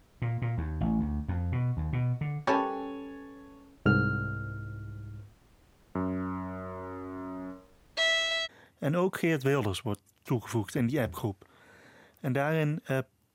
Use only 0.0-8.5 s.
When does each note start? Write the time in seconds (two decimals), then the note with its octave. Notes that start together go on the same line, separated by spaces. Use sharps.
0.22 A#2
0.42 A#2
0.58 D#2
0.81 A1
0.99 D2
1.28 F2
1.52 B2
1.77 D#2
1.93 B2
2.21 D3
2.47 G3 C#4 G4 A4 B4 C#5 G#5 A5
3.85 C2 G#2 F6
5.95 F#2
7.98 E5